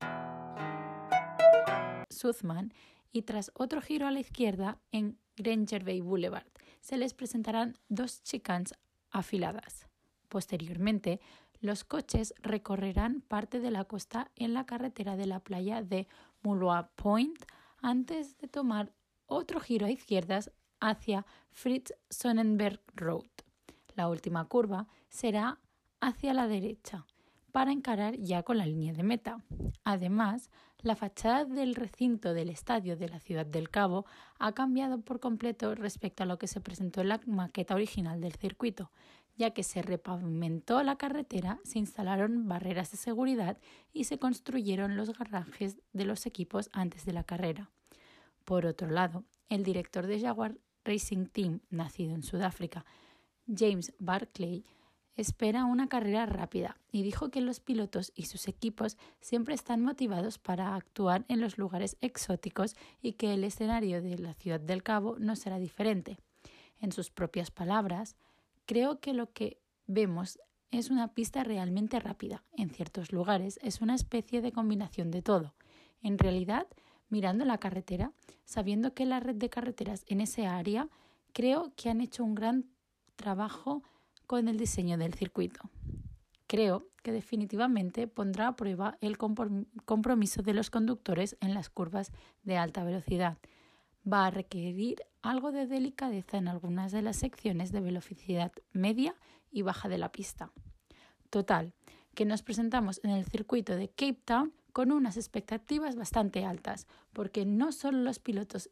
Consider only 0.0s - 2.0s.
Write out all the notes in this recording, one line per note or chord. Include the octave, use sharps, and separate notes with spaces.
E2 B2
G2 D#3 G#3
G2 E3 F#5
E5
A#4
E2 B2 F#3 G4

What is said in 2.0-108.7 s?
Suzman y tras otro giro a la izquierda en Granger Bay Boulevard se les presentarán dos chicanes afiladas. Posteriormente, los coches recorrerán parte de la costa en la carretera de la playa de Mulloa Point antes de tomar otro giro a izquierdas hacia Fritz Sonnenberg Road. La última curva será hacia la derecha para encarar ya con la línea de meta. Además, la fachada del recinto del estadio de la Ciudad del Cabo ha cambiado por completo respecto a lo que se presentó en la maqueta original del circuito, ya que se repavimentó la carretera, se instalaron barreras de seguridad y se construyeron los garajes de los equipos antes de la carrera. Por otro lado, el director de Jaguar Racing Team, nacido en Sudáfrica, James Barclay, espera una carrera rápida y dijo que los pilotos y sus equipos siempre están motivados para actuar en los lugares exóticos y que el escenario de la Ciudad del Cabo no será diferente. En sus propias palabras, creo que lo que vemos es una pista realmente rápida. En ciertos lugares es una especie de combinación de todo. En realidad, mirando la carretera, sabiendo que la red de carreteras en ese área, creo que han hecho un gran trabajo con el diseño del circuito. Creo que definitivamente pondrá a prueba el compromiso de los conductores en las curvas de alta velocidad. Va a requerir algo de delicadeza en algunas de las secciones de velocidad media y baja de la pista. Total, que nos presentamos en el circuito de Cape Town con unas expectativas bastante altas, porque no solo los pilotos